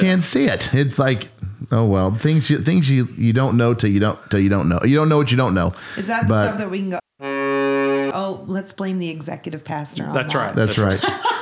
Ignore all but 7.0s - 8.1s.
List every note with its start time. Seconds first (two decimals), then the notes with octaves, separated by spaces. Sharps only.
7.22 C#3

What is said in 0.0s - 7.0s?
can't see it. It's like oh well things you things you you don't know till you don't till you don't know you don't know what you don't know. Is that the stuff that we can go?